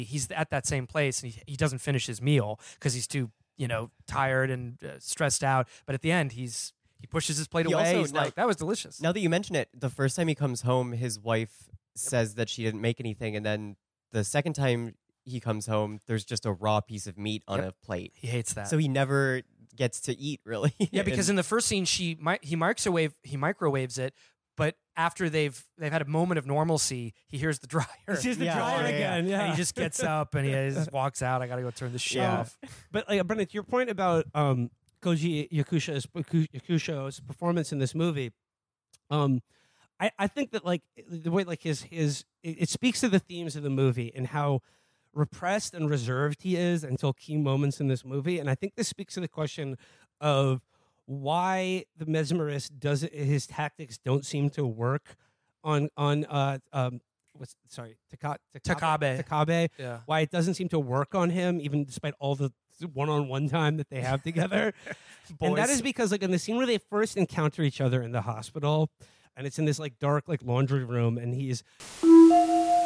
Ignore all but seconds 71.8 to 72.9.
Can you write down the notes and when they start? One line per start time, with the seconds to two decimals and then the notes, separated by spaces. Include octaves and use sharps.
72.03 E4
72.30 F5